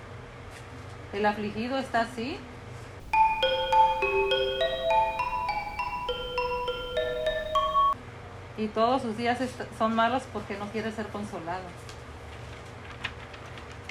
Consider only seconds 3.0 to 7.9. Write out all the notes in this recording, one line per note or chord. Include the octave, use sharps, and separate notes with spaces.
A5
C5
A5
G4
C5
E5
A5
B5
G#5
B5
B4
B5
B4
D#5
D#5
C#6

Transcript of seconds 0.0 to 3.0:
El afligido está así